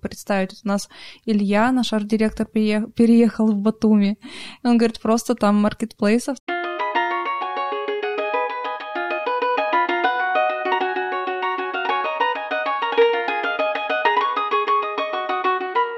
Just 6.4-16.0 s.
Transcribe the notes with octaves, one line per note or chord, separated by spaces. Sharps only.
F4
D#5
G#4 B5
F4 A#5
C#5
C#5
F#4 G#5
C#5
G#4
G#4
G#4 F#5
D#5 G#5
B4
B4
D#5 G#5
D#5 G#5
F4
D#5
B4
B4
D#5 G#5
F4 B5
F4 A#5
B4 F#5
F#4
D#5
F#4
F#4
A#5
F#4 G#5
F#4
C#5
F#4
C#5 A#5
F#4 G#5
F#4 F5
A#5
C#5 G#5
D#5 A#5
B4 A#5
D#5 G#5
D#5 F#5
C#5 G#5
A#4 A#5
G#5
A#4 A#5
F4
G#4 G#5
D#5 F5
D#5 G#5
D#5 G#5
D#5 F#5
G#4 A#5
B5
B4 C#6
G#4 D#6
G#4 C#6
G#4 C#6
D#5 D#6
D#5 C#6
F#4 C#6
F#4 D#6
F#4 C#6
F#4
A#4 B5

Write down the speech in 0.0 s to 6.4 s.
представить. Вот у нас Илья, наш арт-директор, переех- переехал в Батуми. И он говорит, просто там маркетплейсов